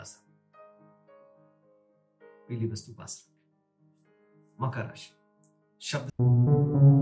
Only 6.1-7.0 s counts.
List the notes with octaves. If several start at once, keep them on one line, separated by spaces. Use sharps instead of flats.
B2
D3
C#3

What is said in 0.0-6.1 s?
समय। पीली वस्तु पास रखें। मकर राशि। शब्द